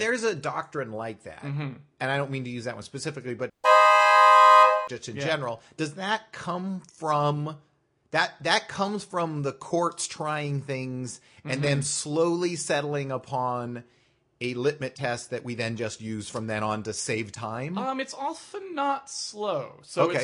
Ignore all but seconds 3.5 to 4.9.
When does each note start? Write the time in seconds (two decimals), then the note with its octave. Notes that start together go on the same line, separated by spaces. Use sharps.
3.65 C5 D#5 G#5 B5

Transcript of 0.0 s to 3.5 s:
there's a doctrine like that, and I don't mean to use that one specifically, but